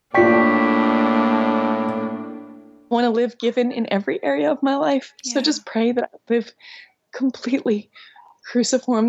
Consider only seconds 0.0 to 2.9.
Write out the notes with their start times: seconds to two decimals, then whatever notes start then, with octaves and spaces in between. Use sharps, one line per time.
0.14 A2 A#3 D4 F4 D5 G5 C#6 B6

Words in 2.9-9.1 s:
want to live given in every area of my life. Yeah. So just pray that I live completely cruciform,